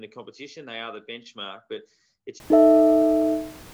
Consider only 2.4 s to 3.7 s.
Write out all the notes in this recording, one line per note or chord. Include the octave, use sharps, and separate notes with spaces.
D#4 A4 E5